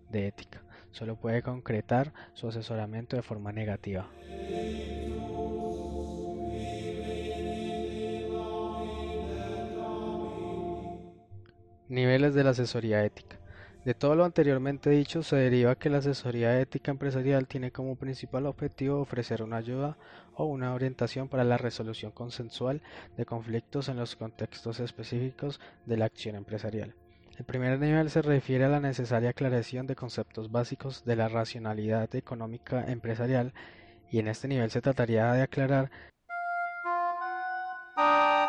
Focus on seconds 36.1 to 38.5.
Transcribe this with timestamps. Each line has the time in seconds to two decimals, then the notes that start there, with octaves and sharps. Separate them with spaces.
36.30 F5
36.85 F4
37.21 F#5
37.97 D4 G5 A#5 D#6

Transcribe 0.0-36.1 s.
de ética. Solo puede concretar su asesoramiento de forma negativa. Niveles de la asesoría ética. De todo lo anteriormente dicho se deriva que la asesoría ética empresarial tiene como principal objetivo ofrecer una ayuda o una orientación para la resolución consensual de conflictos en los contextos específicos de la acción empresarial. El primer nivel se refiere a la necesaria aclaración de conceptos básicos de la racionalidad económica empresarial y en este nivel se trataría de aclarar